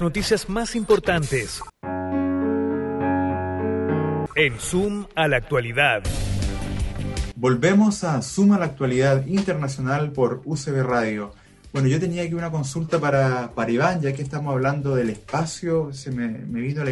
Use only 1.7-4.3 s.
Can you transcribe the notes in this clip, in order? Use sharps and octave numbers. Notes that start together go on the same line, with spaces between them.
F#2
C#4
A3
C#3
F#2
F#2
A3
D#3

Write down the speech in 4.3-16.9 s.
en Zoom a la actualidad. Volvemos a Suma la actualidad internacional por UCB Radio. Bueno, yo tenía aquí una consulta para, Iván, ya que estamos hablando del espacio. Se me, vino la